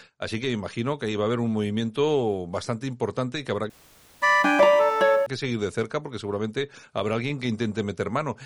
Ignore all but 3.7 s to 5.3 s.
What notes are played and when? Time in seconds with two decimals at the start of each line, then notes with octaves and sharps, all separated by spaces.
4.22 D5 B5
4.44 D4 G5 G#5
4.59 D5 A#5 B5
4.79 A4
5.01 C#5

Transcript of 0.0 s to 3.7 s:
Así que imagino que ahí va a haber un movimiento bastante importante y que habrá